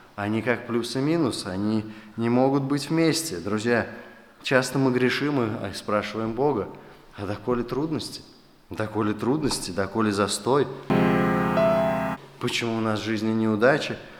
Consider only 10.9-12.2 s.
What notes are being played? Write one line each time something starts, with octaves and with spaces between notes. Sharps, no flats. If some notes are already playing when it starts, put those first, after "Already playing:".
Already playing: D2 C3 F3 G#3 C4
E5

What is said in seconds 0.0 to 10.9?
Они как плюс и минус, они не могут быть вместе. Друзья, Часто мы грешим и спрашиваем Бога, а доколе трудности? Доколе трудности, доколе застой?